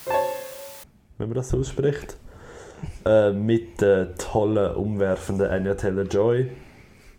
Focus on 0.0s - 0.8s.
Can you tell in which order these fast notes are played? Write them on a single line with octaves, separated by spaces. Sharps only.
C5 A5 C#5